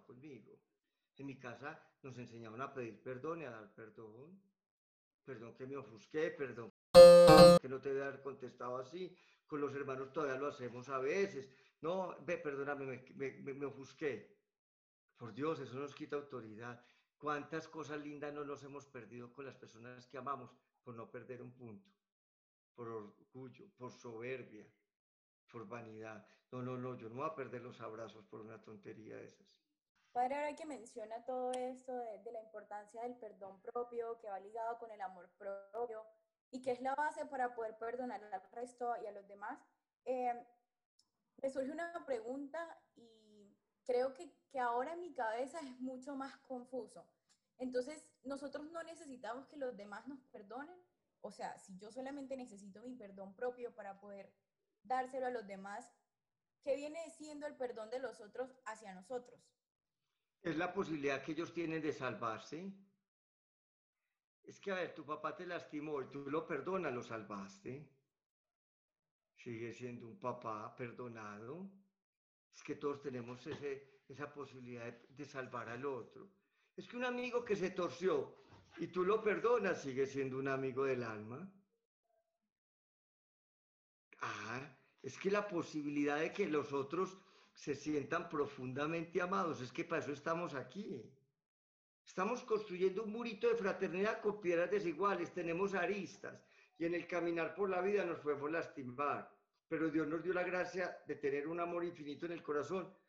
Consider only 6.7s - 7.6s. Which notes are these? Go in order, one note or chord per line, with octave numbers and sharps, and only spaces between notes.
F3
D#3
F3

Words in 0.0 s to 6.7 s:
conmigo. En mi casa nos enseñaban a pedir perdón y a dar perdón. Perdón que me ofusqué, perdón